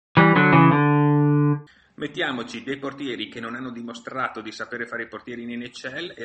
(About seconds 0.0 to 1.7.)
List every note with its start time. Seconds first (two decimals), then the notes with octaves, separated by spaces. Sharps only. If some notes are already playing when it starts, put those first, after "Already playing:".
0.17 E3 G3
0.36 D3 F#3
0.53 C#3 E3
0.71 D3